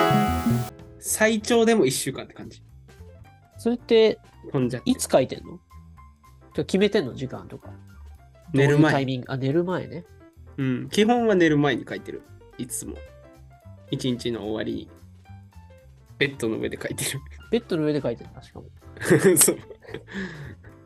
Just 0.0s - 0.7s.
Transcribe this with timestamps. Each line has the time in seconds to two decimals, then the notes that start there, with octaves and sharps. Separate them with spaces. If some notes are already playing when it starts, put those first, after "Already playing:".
Already playing: E4 F#4 G#4
0.10 C#3 G#3
0.28 E2
0.46 B2 A#3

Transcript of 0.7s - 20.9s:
最長でも1週間って感じ。それって、いつ書いてんの？決めてんの？時間とか。寝るどういうタイ前。ミング？あ、寝る前ね。うん。基本は寝る前に書いてる。いつも。一日の終わりに。ベッドの上で書いてベッドの上で書いてる確かも。る。そう。